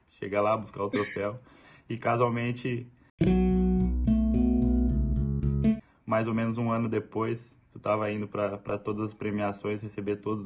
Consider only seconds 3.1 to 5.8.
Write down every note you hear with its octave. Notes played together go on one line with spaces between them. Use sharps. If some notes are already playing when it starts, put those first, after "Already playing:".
E3
B1 F#3
B1
B1
B1 A3
B2
B1
C#2
C#2
C#2
A3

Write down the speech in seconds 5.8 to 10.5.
mais ou menos um ano depois, tu estava indo para todas as premiações, receber todos